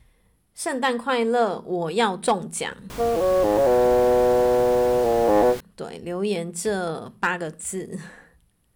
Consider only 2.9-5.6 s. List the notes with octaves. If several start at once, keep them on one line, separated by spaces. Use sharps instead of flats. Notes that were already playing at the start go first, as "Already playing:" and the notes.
A#3
E3
F#3
G#2
C#3
B2
A#2
G#2
B2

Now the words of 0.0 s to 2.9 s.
圣诞快乐！我要中奖。